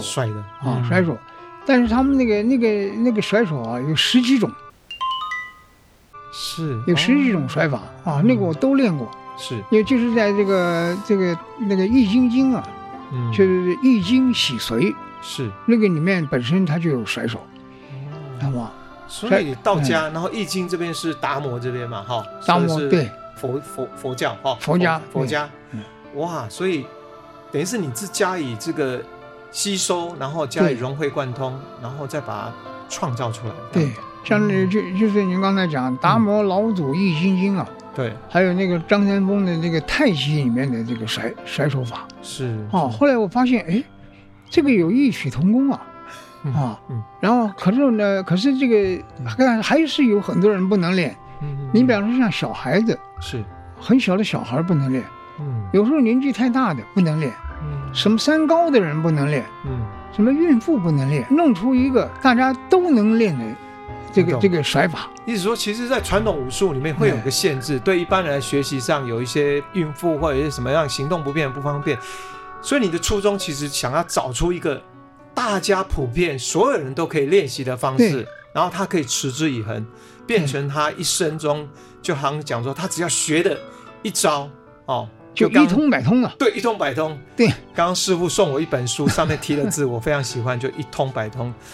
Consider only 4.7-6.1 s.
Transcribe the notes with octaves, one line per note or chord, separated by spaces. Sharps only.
F7
C6
F#7
D#6
B6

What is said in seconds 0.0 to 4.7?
甩的。啊、嗯、甩手，但是他们那个那个那个甩手啊有十几种，